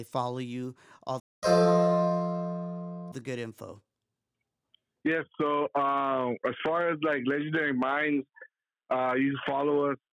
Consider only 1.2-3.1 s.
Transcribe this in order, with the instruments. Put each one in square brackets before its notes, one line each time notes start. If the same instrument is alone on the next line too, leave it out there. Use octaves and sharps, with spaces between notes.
[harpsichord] F3 A4 C5 D#5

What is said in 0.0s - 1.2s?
follow you? All